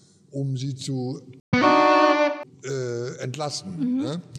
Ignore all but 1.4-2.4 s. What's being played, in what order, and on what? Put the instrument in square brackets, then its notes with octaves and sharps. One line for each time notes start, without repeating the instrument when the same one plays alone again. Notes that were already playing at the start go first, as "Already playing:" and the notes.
[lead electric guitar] B3
[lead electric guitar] D4 [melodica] D#4 F#4